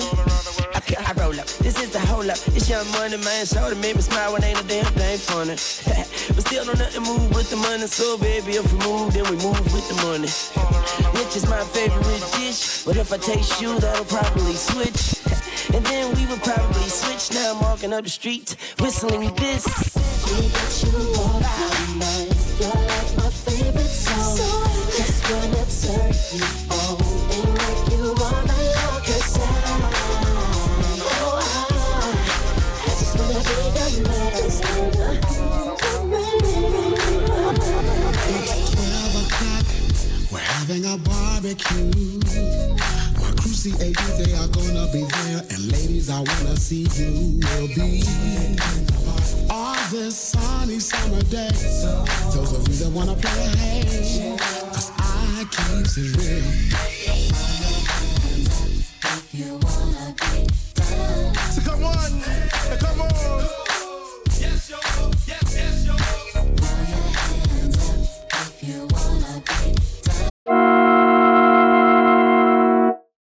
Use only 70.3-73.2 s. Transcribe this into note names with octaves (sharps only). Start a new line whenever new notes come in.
A#3 E4 F#4 F5 C6 E6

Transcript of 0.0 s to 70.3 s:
I, can, I roll up. This is the whole up. It's your money, man. Shoulder made me smile when ain't no damn thing funny. but still, don't nothing move with the money. So baby, if we move, then we move with the money. Which is my favorite dish. But if I taste you, that'll probably switch. And then we would probably switch. Now I'm walking up the street, whistling this. We got you all. You're like my favorite song. Just wanna turn you on. You oh, I, just wanna be your man. It's 12 o'clock. We're having a barbecue. My crew CAD, they are gonna be there. And ladies, I wanna see you will be. On this sunny summer day. Those of you that wanna play, hey. Cause I keeps it real. You wanna be down. So come on, now come on.